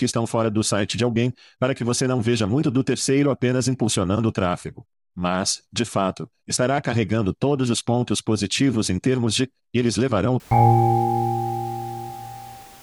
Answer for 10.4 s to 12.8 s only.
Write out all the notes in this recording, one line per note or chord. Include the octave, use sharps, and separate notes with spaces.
A#2 G5 G#5